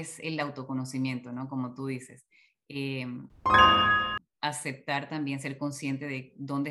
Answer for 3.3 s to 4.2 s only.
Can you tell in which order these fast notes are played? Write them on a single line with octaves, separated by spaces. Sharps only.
C6 D#6 G#6 F7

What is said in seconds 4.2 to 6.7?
aceptar también, ser consciente de dónde